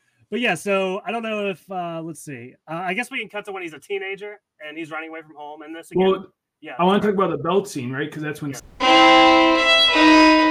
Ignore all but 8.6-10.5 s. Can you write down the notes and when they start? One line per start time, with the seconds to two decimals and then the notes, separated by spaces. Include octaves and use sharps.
8.80 C4 E4
9.56 E5
9.89 D#4 B4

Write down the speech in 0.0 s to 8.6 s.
but yeah, so I don't know if uh, let's see. Uh, I guess we can cut to when he's a teenager and he's running away from home. And this again. Well, yeah, I want to talk about the belt scene, right? Because that's when yes.